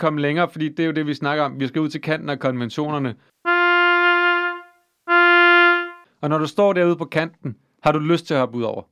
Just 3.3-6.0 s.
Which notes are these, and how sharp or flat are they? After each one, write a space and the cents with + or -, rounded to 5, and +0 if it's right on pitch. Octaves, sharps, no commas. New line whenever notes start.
F4 +5
F4 -5